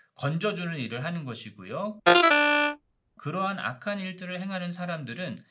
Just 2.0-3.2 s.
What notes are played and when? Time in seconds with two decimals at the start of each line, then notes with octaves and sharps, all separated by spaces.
2.06 F3
2.14 F4
2.22 E4
2.30 D4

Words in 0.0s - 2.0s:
건져주는 일을 하는 것이고요.